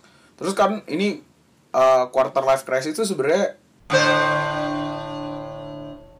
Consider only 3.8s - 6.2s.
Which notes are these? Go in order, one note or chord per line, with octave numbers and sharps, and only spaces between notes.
A2 D3 C5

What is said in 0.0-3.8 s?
Terus kan ini uh, quarter life crisis itu sebenarnya